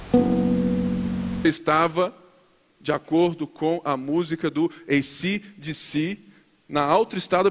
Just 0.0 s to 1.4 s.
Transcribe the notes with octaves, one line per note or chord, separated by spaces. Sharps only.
F#1 B3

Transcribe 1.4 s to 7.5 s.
estava de acordo com a música do Eici de si, na autoestrada